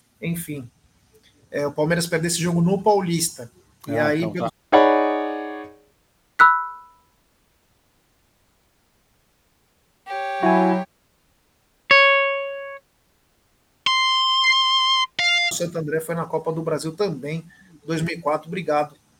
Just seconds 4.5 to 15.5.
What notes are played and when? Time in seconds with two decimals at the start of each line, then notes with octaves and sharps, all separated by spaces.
4.72 D#4 G#4 C#5 D5 F#5 B5
6.39 B5 E6 F#6 B6
10.07 G4 C#5
10.43 F#3 E4 F#4 G#5
11.91 C#5
13.87 C6
15.19 F5